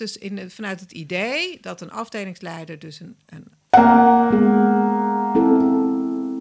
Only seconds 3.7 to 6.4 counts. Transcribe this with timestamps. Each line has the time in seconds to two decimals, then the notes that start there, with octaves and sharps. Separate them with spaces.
3.74 A#3 F#5
4.31 G#3 B3 G#4
5.35 C4 E4 A4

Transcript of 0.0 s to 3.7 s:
Dus in, vanuit het idee dat een afdelingsleider dus een, een